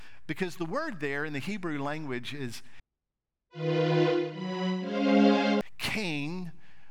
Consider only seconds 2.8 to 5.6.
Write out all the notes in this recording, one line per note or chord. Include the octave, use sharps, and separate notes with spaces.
D#3 F4 B4
F#3 B5
G#3 C#4 C5 F5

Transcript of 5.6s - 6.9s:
Cain,